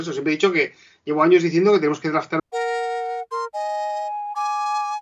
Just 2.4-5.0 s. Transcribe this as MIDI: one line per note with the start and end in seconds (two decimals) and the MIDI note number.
2.52 3.21 70
2.52 3.22 78
3.31 3.47 70
3.31 3.45 84
3.54 4.08 75
3.54 4.35 80
4.36 4.97 80
4.36 4.92 86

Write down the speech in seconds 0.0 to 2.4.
eso. Siempre he dicho que llevo años diciendo que tenemos que draftar